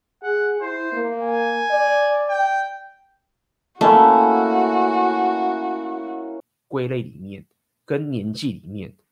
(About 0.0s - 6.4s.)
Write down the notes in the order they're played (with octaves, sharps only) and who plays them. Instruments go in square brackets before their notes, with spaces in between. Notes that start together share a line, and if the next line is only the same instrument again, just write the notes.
[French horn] G#4 [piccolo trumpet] F#5
[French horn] E4 [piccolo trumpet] C5
[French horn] A#3
[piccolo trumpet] G#5
[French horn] D5
[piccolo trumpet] G5
[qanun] A3 [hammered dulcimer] A#3 C#4 E4 [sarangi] F#4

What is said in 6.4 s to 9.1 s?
归类里面，跟年纪里面，